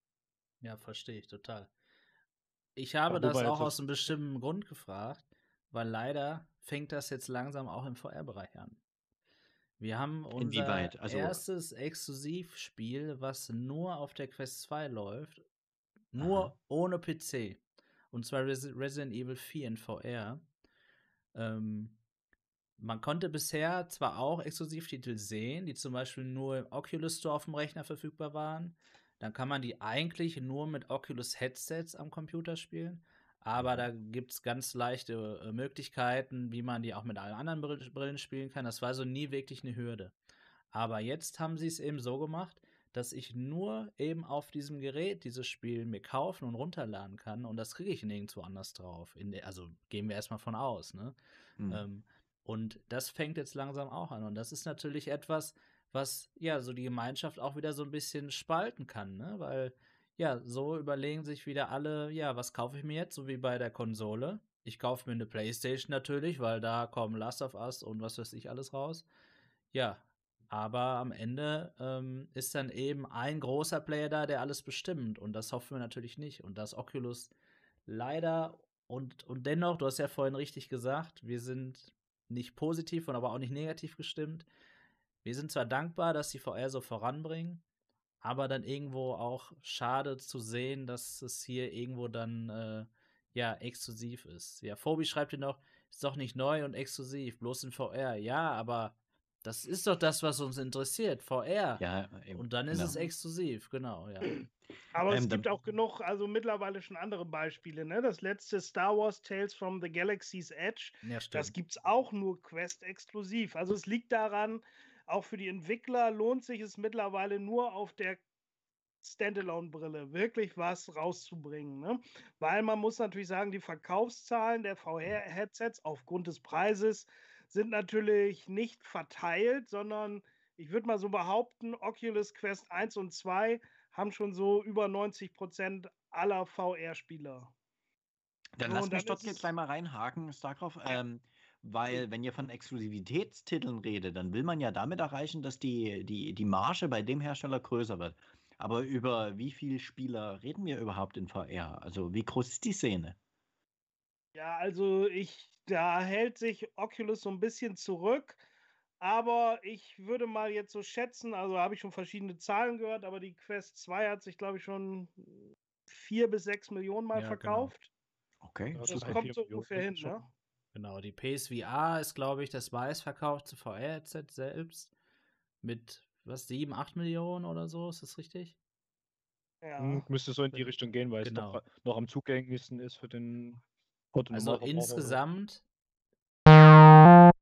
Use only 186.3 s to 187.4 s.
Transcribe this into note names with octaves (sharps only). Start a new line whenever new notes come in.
D#3
F3